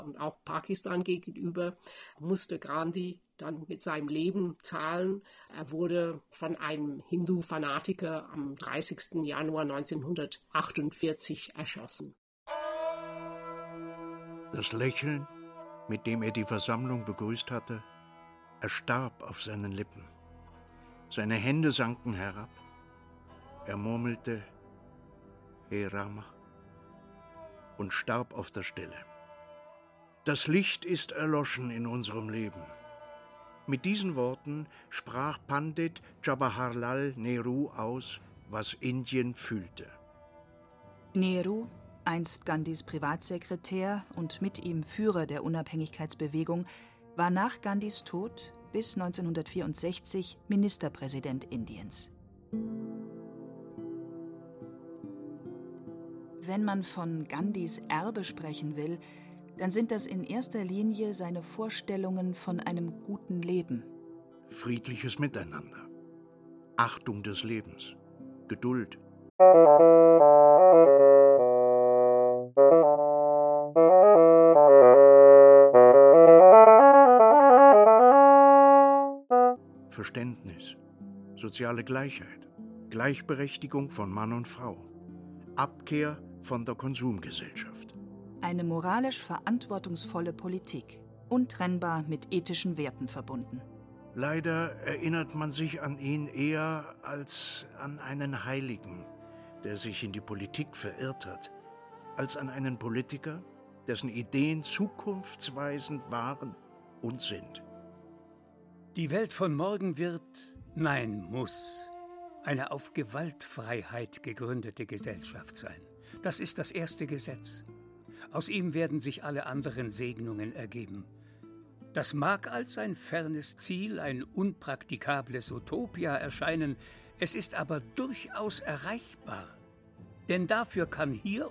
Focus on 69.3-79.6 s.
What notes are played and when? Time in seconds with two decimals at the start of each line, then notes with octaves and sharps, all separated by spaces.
69.40 F#3
69.54 E3
69.66 D3
69.79 E3
70.19 D3
70.58 F#3
70.72 E3
70.86 C#3
70.98 C#3
71.38 B2
72.57 C#3
72.71 E3
72.83 D3
72.97 D3
73.76 E3
73.89 F#3
74.03 G#3
74.15 E3
74.55 D3
74.68 C#3
74.82 B2
74.94 C#3
75.74 B2
75.93 C#3
76.13 E3
76.27 E3
76.40 F#3
76.53 A3
76.66 A3
76.79 C#4
76.93 C#4
77.06 B3
77.19 A3
77.32 D4
77.40 C#4
77.50 B3
77.58 C#4
77.73 G#3
77.86 A3
77.99 B3
78.12 C#4
79.31 B3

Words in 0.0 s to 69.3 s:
und auch Pakistan gegenüber musste Gandhi dann mit seinem Leben zahlen. Er wurde von einem Hindu-Fanatiker am 30. Januar 1948 erschossen. Das Lächeln, mit dem er die Versammlung begrüßt hatte, erstarb auf seinen Lippen. Seine Hände sanken herab. Er murmelte He Rama und starb auf der Stelle. Das Licht ist erloschen in unserem Leben. Mit diesen Worten sprach Pandit Jawaharlal Nehru aus, was Indien fühlte. Nehru, einst Gandhis Privatsekretär und mit ihm Führer der Unabhängigkeitsbewegung, war nach Gandhis Tod bis 1964 Ministerpräsident Indiens. Wenn man von Gandhis Erbe sprechen will, dann sind das in erster Linie seine Vorstellungen von einem guten Leben. Friedliches Miteinander, Achtung des Lebens, Geduld,